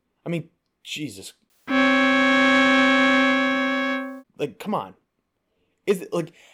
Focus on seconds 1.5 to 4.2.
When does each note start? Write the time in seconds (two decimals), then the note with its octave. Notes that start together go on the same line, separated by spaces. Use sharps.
1.70 C4 C#5